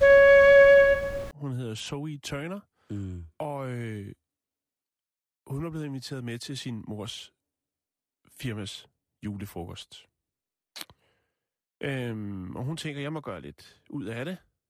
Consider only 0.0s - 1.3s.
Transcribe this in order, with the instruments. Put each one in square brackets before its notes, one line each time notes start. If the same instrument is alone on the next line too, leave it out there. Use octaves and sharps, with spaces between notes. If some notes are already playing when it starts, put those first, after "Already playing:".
[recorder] C#5